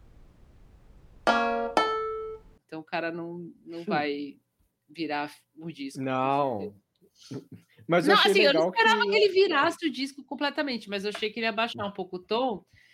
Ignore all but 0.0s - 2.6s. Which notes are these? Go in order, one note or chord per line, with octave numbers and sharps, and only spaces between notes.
A#3 C#4
A4